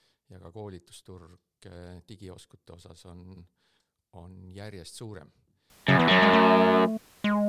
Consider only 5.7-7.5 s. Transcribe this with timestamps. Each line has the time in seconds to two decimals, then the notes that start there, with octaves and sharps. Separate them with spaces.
5.88 F#2 C#3
5.98 E2 E3
6.08 F#2 F#3
6.22 G#3
6.33 A3
7.24 G#3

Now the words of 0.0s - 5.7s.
ja ka koolitusturg äh, digioskute osas on, on järjest suurem.